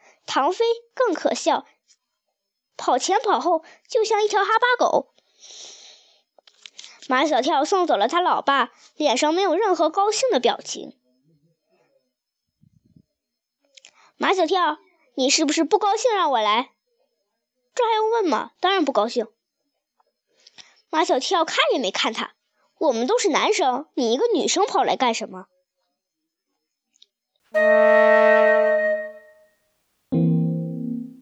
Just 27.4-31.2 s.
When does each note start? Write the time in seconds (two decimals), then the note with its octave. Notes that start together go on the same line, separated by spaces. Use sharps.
27.54 A3 D#5
30.12 E3 A#3 C4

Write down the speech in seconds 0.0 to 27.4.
唐飞更可笑，跑前跑后就像一条哈巴狗。马小跳送走了他老爸，脸上没有任何高兴的表情。马小跳，你是不是不高兴让我来？这还用问吗？当然不高兴。马小跳看也没看他，我们都是男生，你一个女生跑来干什么？